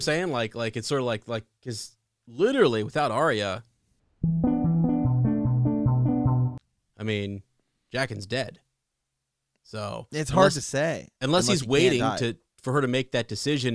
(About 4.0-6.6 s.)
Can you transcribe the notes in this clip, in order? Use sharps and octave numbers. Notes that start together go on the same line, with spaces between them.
E3
B3 D4
E3
B3 D4
B2
A3 D4
B2
A3 D4
B2
B3 D4
B2